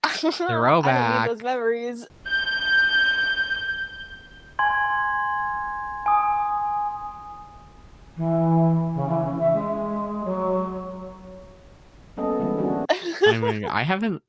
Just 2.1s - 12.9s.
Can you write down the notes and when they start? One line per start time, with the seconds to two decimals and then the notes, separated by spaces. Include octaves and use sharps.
2.28 G6
4.59 G#5 C6 G#6
6.06 G#5 D#6
8.16 E3
8.94 C#3
9.08 E3
9.24 C#4
9.39 E5
9.53 G#3
10.24 F#3
12.17 G3 A#3 B3 C#4 A4 D#5
12.39 D3 E3 G3 G#3 E4
12.58 G3 C#4 D4 F#4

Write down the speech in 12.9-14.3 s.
I mean, I haven't.